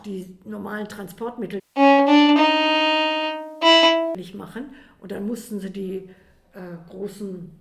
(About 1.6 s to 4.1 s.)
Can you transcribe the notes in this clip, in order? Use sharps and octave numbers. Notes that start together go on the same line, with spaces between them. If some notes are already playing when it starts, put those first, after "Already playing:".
C#4
D4
D#4
E4